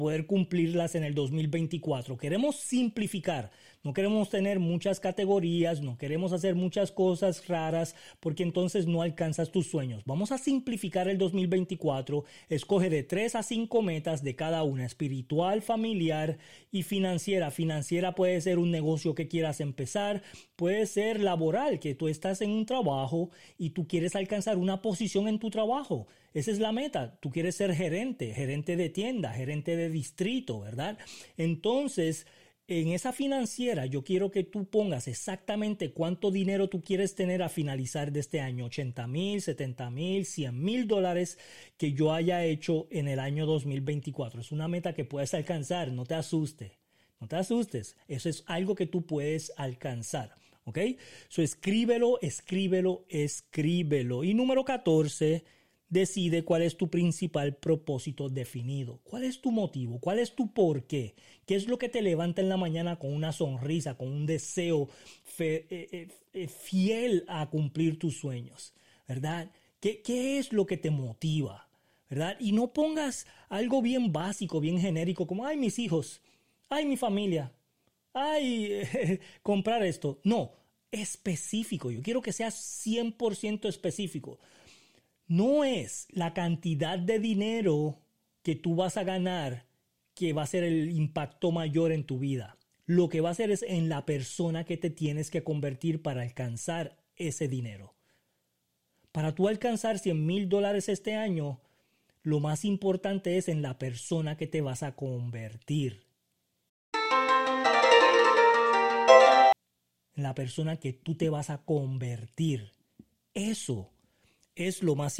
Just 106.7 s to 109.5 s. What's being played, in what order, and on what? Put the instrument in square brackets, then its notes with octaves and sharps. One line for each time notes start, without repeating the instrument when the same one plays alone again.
[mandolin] A4
C4
C4
C4
A#3 E5 G5
D5 F5
A#3 C5 E5
A#4 D5
F4 A4 C5
A#4
A#3
A4 C5
A#3 A#4 D5
A#3
G4
A#3
G4 C5 E5
D5 F5
C4
E5 G5